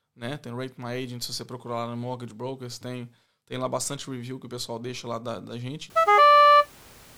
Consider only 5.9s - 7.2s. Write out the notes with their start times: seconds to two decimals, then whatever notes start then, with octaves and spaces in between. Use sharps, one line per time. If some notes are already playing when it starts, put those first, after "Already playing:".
5.96 E5
6.07 G#4
6.18 D5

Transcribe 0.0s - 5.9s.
né? Tem Rate My Agent, se você procurar lá no Mortgage Brokers, tem, tem lá bastante review que o pessoal deixa lá da, da gente.